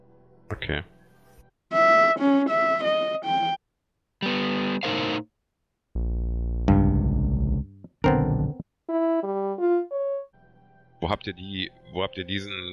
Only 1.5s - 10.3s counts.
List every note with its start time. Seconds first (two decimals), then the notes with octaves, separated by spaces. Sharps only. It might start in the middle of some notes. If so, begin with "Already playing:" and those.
1.73 E5
2.20 C#4
2.50 E5
2.84 D#5
3.25 G5
4.22 G3 B3
4.83 A2 D#4 F4 A#4 C5 F5
5.95 A#1
6.68 C#2 G2 C3
8.04 D#1 B1 D3 B3 C4 D4 A#4
8.89 E4
9.23 G3
9.59 F4
9.91 C#5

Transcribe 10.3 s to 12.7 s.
Wo habt ihr die, wo habt ihr diesen,